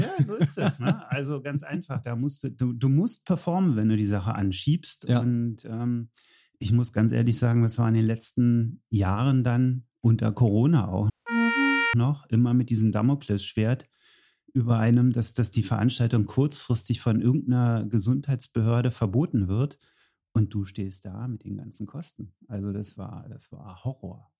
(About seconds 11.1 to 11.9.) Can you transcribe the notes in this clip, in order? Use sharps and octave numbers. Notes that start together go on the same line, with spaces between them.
A#3 A#4
C#4